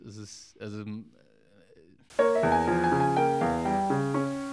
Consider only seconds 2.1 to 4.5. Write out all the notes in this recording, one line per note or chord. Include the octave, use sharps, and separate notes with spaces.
A#3 C#5
E5
E2
G#5
F3 G#5
G#5
C#3
G#5
A#3 G5
E2 F5
G3 G5
C#3
C#4